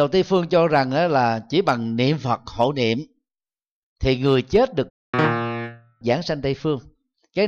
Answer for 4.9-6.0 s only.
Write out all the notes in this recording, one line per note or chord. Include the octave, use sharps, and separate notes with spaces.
B2
D#3
A#2